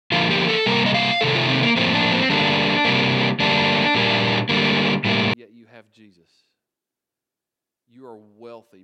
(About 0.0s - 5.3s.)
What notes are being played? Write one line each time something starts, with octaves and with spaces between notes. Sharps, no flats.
D3 F3 A#3 F4
G4
A4
C3 G3 A#3 A#4
D#5
F5
C3 D#3 A3 A4
F4
C4
A#3
A2 F3 A#3 C4
D4
C4
D3 G3 A#3 D4
C3 G3 A#3
D3 G3 A#3 D4
A#2 G3 A#3
D3 G3 A#3
A2 G3 A#3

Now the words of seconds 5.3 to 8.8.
yet you have Jesus, you are wealthy